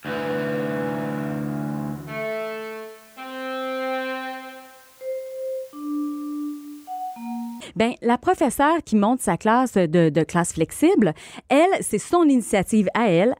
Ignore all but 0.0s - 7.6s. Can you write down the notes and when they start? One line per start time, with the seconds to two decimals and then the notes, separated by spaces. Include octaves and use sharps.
0.05 D2 E3
2.08 A3
3.18 C4
5.01 C5
5.73 D4
6.87 F#5
7.16 A#3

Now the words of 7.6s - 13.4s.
Ben, la professeure qui monte sa classe de, de classe flexible, elle, c'est son initiative à elle.